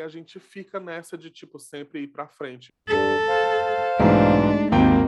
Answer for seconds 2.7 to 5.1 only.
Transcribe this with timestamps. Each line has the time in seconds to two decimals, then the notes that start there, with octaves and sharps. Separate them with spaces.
2.89 G2 A4
3.29 C5 F5
4.00 B1 G#2 E3 G#3 A3 D4 D#4
4.72 G#1 D#2 A#3 C4 G5